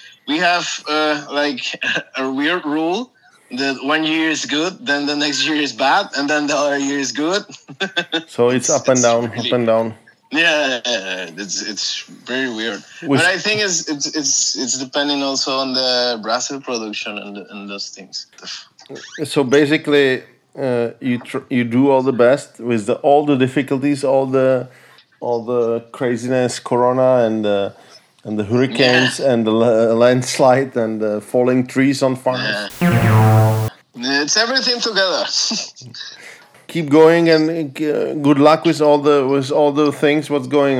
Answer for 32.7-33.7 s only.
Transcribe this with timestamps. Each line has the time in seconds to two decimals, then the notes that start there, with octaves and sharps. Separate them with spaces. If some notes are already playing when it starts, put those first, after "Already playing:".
32.81 F3
32.92 A#2
33.02 A2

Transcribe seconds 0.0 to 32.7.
we have uh, like a weird rule that one year is good, then the next year is bad, and then the other year is good. So it's up and down, really- up and down. Yeah, it's it's very weird. We- but I think it's it's it's it's depending also on the Brazil production and and those things. So basically, uh, you tr- you do all the best with the, all the difficulties, all the all the craziness, Corona and the and the hurricanes and the la- landslide and the falling trees on farms.